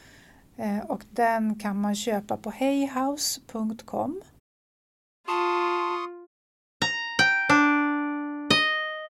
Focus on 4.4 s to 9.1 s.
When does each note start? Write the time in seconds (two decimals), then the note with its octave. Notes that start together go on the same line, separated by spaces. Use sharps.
5.28 F4 A5 C6 C#6 D#6
6.82 A#5
7.19 G5
7.49 D4
8.50 D#5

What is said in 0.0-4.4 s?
Eh, och den kan man köpa på heyhouse.com